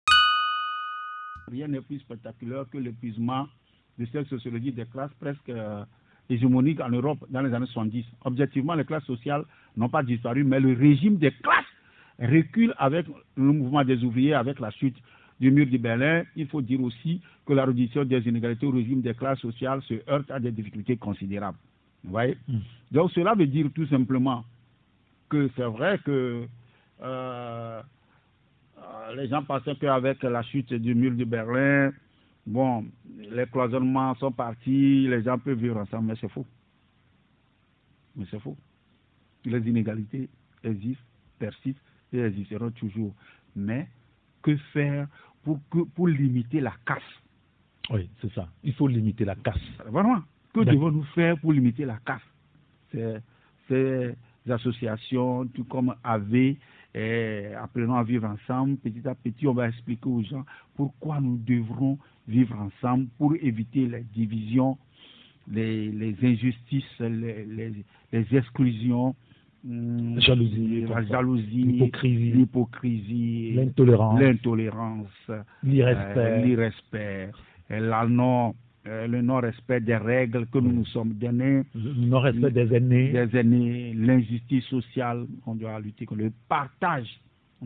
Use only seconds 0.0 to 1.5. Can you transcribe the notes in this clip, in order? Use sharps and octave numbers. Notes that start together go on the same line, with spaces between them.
D#6 F#6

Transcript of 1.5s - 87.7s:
rien n'est plus spectaculaire que l'épuisement de cette sociologie des classes presque euh, hégémonique en Europe dans les années 70. Objectivement, les classes sociales n'ont pas disparu, mais le régime des classes recule avec le mouvement des ouvriers, avec la chute du mur de Berlin. Il faut dire aussi que la réduction des inégalités au régime des classes sociales se heurte à des difficultés considérables. Vous voyez? Mm. Donc cela veut dire tout simplement que c'est vrai que euh, euh, les gens pensaient qu'avec la chute du mur de Berlin, bon, les cloisonnements sont partis, les gens peuvent vivre ensemble, mais c'est faux. Mais c'est faux. Les inégalités existent, persistent et existeront toujours. Mais que faire pour, que, pour limiter la casse? Oui, c'est ça. Il faut limiter la casse. Vraiment, que devons-nous faire pour limiter la casse? Ces ces associations, tout comme AV, et apprenons à vivre ensemble, petit à petit, on va expliquer aux gens pourquoi nous devrons vivre ensemble pour éviter les divisions, les, les injustices, les, les- les exclusions, hum, La jalousie, la L'hypocrisie. l'hypocrisie, L'intolérance, l'irrespect. euh, l'irrespect, euh, la non, euh, le non-respect des règles que nous nous sommes données, le non-respect des aînés. des aînés, l'injustice sociale, on doit lutter contre le partage. On